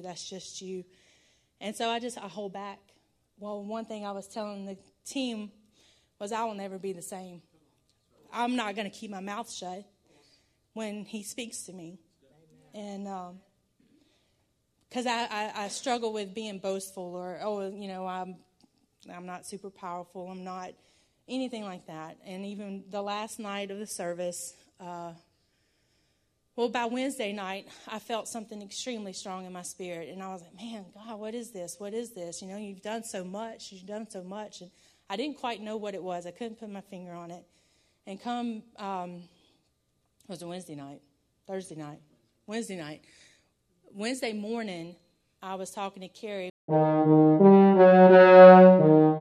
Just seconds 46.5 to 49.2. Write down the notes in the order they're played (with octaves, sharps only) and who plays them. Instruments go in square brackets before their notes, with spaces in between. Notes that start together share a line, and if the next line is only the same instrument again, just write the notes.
[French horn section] D#3
D#3
G3
F#3
F#3
D#3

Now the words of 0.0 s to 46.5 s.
That's just you. And so I just I hold back. Well, one thing I was telling the team was I will never be the same. I'm not going to keep my mouth shut when he speaks to me. And because I, I, I struggle with being boastful or, oh, you know, I'm, I'm not super powerful. I'm not anything like that. And even the last night of the service, uh, well, by Wednesday night, I felt something extremely strong in my spirit. And I was like, man, God, what is this? What is this? You know, you've done so much. You've done so much. And I didn't quite know what it was. I couldn't put my finger on it. And come, um, it was a Wednesday night, Thursday night, Wednesday night. Wednesday morning, I was talking to Carrie.